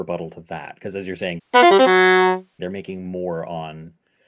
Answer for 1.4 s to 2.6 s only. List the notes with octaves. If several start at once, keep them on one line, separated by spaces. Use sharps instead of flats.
B3
F4
G3
C4
F#3